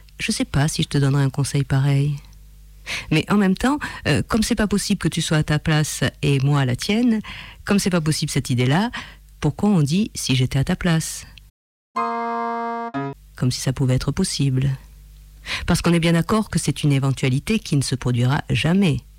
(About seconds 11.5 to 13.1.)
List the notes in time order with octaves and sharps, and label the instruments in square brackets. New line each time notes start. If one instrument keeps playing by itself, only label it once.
[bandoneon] A#3 [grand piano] C6 D#6
[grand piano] C#3